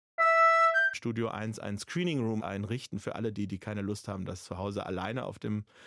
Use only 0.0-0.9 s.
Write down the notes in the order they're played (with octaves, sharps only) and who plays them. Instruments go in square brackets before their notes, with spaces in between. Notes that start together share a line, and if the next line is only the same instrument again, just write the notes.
[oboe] E5 [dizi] E6
[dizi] G6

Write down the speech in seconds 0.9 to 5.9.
Studio 1 ein Screening Room einrichten für alle die, die keine Lust haben, das zu Hause alleine auf dem